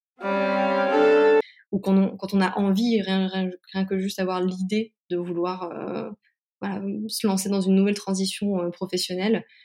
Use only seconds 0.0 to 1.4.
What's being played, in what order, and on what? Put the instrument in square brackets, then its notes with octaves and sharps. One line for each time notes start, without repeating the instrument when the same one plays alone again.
[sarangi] G3 [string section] C4 C#4 [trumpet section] C#5 F5 G5
[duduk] D4 [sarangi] A4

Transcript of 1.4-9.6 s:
ou quand on, quand on a envie, rien, rien, que juste avoir l'idée de vouloir euh, voilà, se lancer dans une nouvelle transition euh, professionnelle,